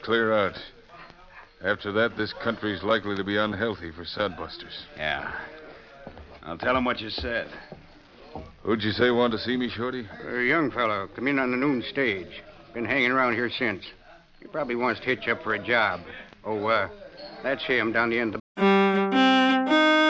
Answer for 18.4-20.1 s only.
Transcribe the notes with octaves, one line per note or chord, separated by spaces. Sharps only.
G3
C4
D#4